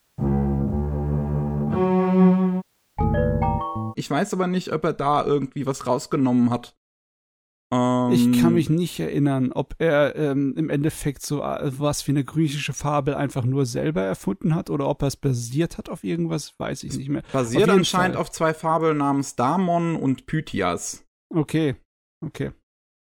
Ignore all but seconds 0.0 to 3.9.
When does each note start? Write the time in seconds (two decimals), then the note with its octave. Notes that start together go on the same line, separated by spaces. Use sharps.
0.18 C#2
0.68 D2
1.70 F#3
2.98 F#1 D#2 A2 A4 G#5
3.14 B4 D5
3.42 G5 A#5 D6
3.58 E4 C#6
3.75 A2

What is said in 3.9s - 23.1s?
Ich weiß aber nicht, ob er da irgendwie was rausgenommen hat. Ähm, ich kann mich nicht erinnern, ob er ähm, im Endeffekt so äh, was wie eine griechische Fabel einfach nur selber erfunden hat oder ob er es basiert hat auf irgendwas, weiß ich nicht mehr. Basiert auf anscheinend Fall. auf zwei Fabeln namens Damon und Pythias. Okay, okay.